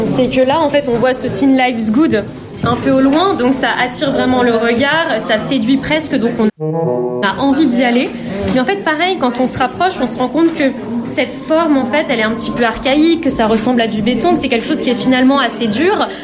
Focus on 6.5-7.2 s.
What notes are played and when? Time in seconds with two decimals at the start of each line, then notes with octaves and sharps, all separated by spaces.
6.59 D#3
6.72 E3
6.85 B2
6.98 B2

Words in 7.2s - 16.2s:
a envie d'y aller. Mais en fait, pareil, quand on se rapproche, on se rend compte que cette forme, en fait, elle est un petit peu archaïque, que ça ressemble à du béton, que c'est quelque chose qui est finalement assez dur.